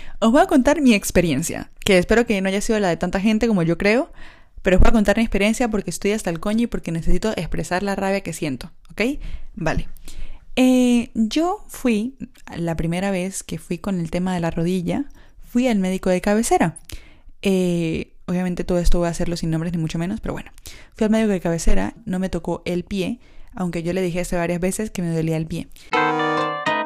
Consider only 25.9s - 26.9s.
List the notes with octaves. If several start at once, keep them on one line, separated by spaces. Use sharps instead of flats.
D#3 B3 A4 C5
D5
C5 A5
A3 D#4 B4 D#5